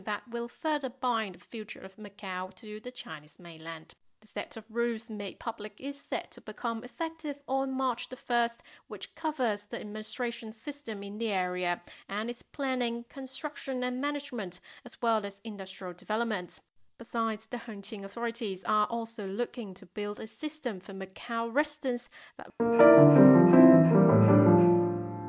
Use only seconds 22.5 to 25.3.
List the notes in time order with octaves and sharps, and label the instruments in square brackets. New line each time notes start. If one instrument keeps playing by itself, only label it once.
[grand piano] A#3
E4 A#4 D5
D3
G3 C4
F3
C4 E4
E3
G3 A#3
A2
G3 D4
F3